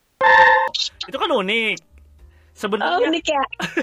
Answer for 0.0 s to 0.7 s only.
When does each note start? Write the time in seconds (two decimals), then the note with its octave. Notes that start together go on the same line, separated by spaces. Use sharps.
0.21 C5
0.24 A5
0.26 A#5